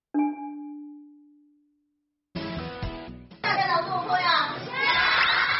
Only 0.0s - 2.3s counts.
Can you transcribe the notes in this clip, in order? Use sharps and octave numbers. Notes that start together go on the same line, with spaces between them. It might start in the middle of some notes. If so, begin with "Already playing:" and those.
D4 G#5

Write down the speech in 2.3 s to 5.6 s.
大家能做不呀？